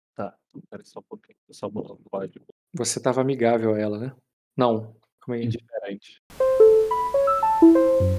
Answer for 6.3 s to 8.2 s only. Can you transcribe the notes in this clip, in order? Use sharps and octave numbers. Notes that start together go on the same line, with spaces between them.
C5
A4
B5
C#5
E6
A5
E4
C5
F#2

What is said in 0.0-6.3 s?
Tá, peraí só um pouquinho. Só o código. Você tava amigável a ela, né? Não. Como é? Indiferente.